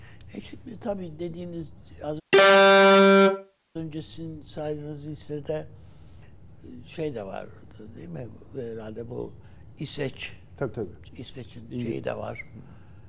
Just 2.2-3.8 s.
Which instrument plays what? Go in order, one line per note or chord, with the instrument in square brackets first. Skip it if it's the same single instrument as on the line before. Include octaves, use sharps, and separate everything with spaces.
[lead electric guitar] G4 D5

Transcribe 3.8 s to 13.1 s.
önce sizin saydığınız listede şey de var değil mi? Herhalde bu İsveç Tabii tabii. İsveç'in şeyi de var.